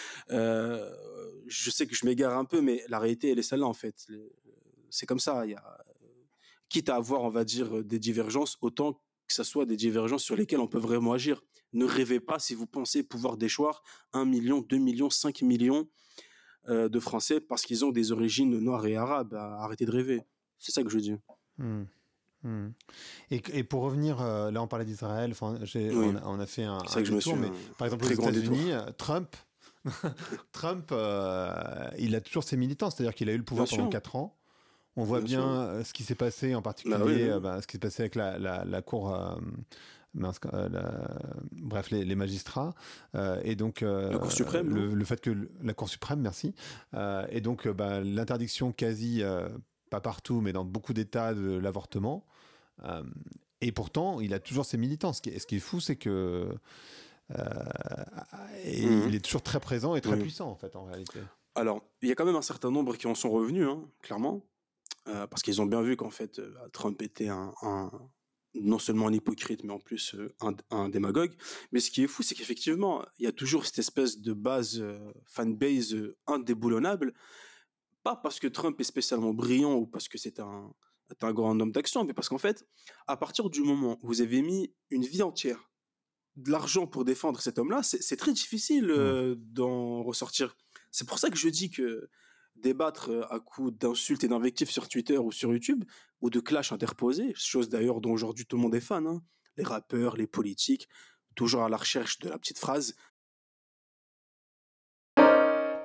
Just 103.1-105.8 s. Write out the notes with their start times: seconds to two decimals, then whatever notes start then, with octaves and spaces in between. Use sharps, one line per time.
105.17 C#4 D#4 A#4 C5 D5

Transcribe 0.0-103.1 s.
Je sais que je m'égare un peu, mais la réalité elle est celle-là en fait. C'est comme ça. Il y a quitte à avoir on va dire des divergences, autant que ce soit des divergences sur lesquelles on peut vraiment agir. Ne rêvez pas si vous pensez pouvoir déchoir un million, deux millions, cinq millions euh, de Français parce qu'ils ont des origines noires et arabes. Arrêtez de rêver. C'est ça que je dis. Hmm. Et, pour revenir, euh, là on parlait d'Israël, on, a fait un, un que tour, mais par exemple aux États-Unis, Trump, Trump, euh, il a toujours ses militants, c'est-à-dire qu'il a eu le pouvoir pendant 4 ans. On voit bien, euh, ce qui s'est passé, en particulier, bah euh, bah, ce qui s'est passé avec la, la, la cour, euh, bref, les, les magistrats, et donc la Cour suprême, le, le, fait que la Cour suprême, merci, et donc bah, l'interdiction quasi, pas partout, mais dans beaucoup d'États de l'avortement. et pourtant, il a toujours ses militants. Ce qui est, ce qui est fou, c'est que et mmh. il est toujours très présent et très puissant en fait en réalité. Alors, il y a quand même un certain nombre qui en sont revenus, hein, clairement. Euh, parce qu'ils ont bien vu qu'en fait euh, Trump était un, un, non seulement un hypocrite, mais en plus euh, un, un, démagogue. Mais ce qui est fou, c'est qu'effectivement, il y a toujours cette espèce de base fanbase indéboulonnable, pas parce que Trump est spécialement brillant ou parce que c'est un, un grand homme d'action, mais parce qu'en fait, à partir du moment où vous avez mis une vie entière de l'argent pour défendre cet homme-là, c'est très difficile d'en ressortir. C'est pour ça que je dis que débattre euh, à coups d'insultes et d'invectives sur Twitter ou sur YouTube, ou de clash interposés, chose d'ailleurs dont aujourd'hui tout le monde est fan, hein. les rappeurs, les politiques, toujours à la recherche de la petite phrase